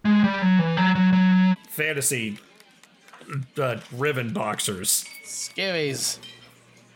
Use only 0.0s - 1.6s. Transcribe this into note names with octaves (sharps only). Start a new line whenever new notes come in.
G#3
G3
F#3
E3
F#3
F#3
F#3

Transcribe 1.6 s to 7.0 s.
fantasy uh, ribbon boxers. Skivvies.